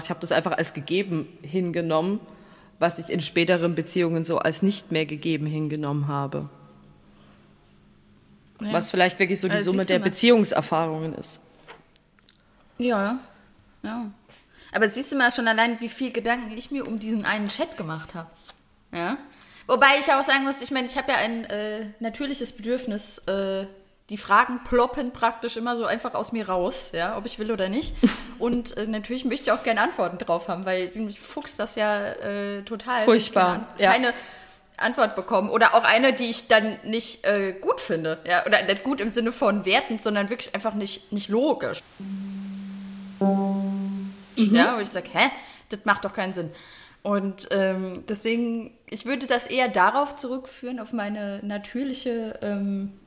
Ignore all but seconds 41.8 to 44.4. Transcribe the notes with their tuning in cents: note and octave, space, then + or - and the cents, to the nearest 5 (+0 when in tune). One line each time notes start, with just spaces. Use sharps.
G3 -5
G3 -5